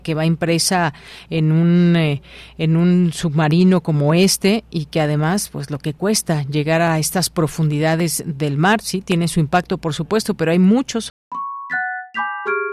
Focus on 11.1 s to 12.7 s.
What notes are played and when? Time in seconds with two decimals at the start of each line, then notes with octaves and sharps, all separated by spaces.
11.32 B5 C#6
11.70 F#5 F#6 A6 B6
12.14 G#5 B5 D6 G6 B6 F7
12.45 G4 G#4 C#6 F6 G#6 D7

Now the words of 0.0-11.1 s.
que va impresa en un eh, en un submarino como este y que además pues lo que cuesta llegar a estas profundidades del mar sí tiene su impacto por supuesto pero hay muchos